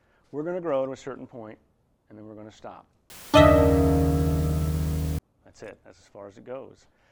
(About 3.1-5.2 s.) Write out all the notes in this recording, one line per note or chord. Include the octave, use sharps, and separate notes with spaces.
F#1 D#2 D4 D#5 E5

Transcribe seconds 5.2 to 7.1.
That's it. That's as far as it goes.